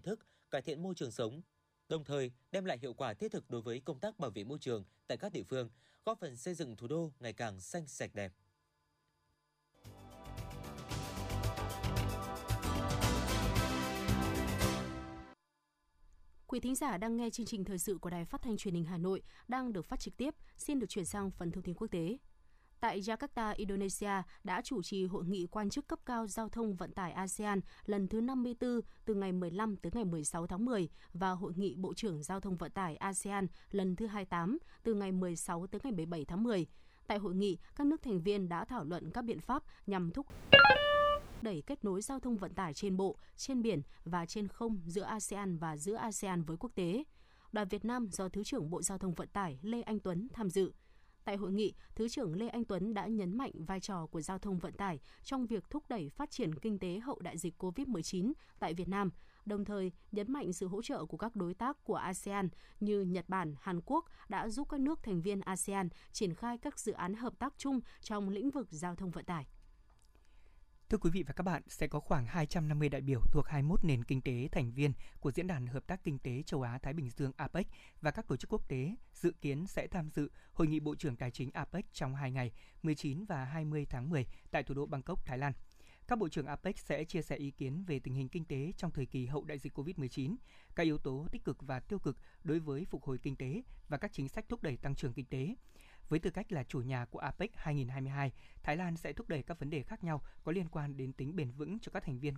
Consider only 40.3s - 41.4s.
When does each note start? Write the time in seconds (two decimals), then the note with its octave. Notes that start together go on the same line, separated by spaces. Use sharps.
40.53 C#5
40.59 F6
40.65 G#5
40.70 C5
40.76 D5